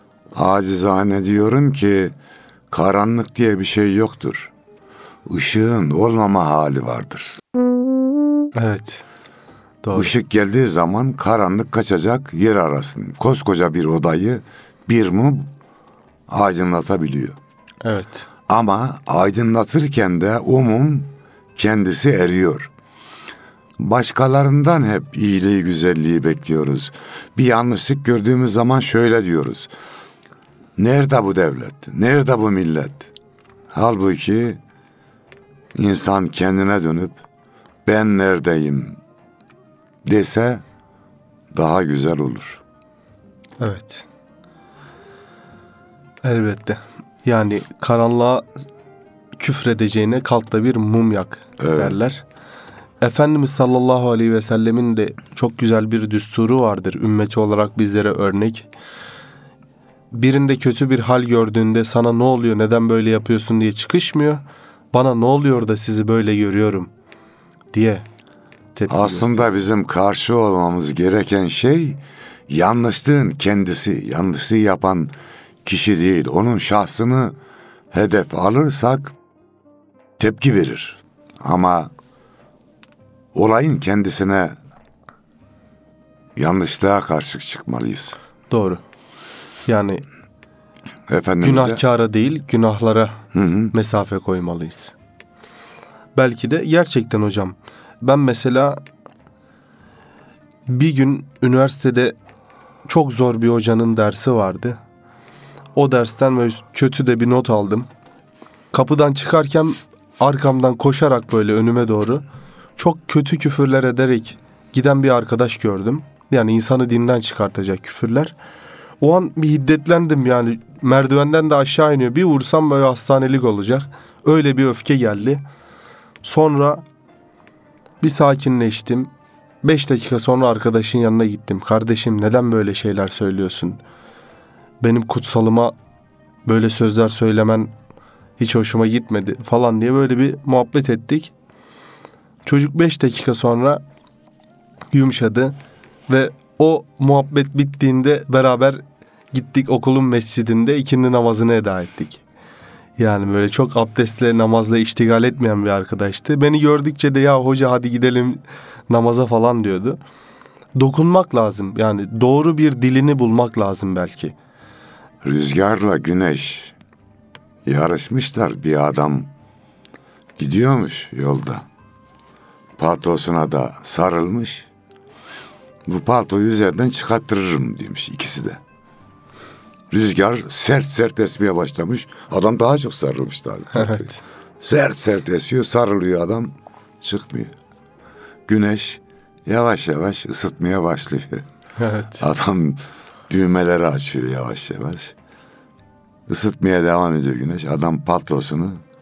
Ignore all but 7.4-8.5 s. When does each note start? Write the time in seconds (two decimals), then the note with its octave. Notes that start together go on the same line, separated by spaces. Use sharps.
7.55 B3
7.84 C4
8.13 D4